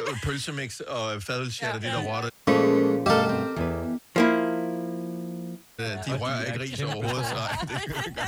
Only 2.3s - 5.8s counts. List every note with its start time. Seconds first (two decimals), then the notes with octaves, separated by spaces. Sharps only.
2.47 A#2 F3 G#3 A3 C#4 F4 A#4 C5
3.06 G2 B2 A3 G4 A4 A#4 D#5 F5
3.29 C4
3.56 E2 E3 B4
4.16 F3 A#3 E4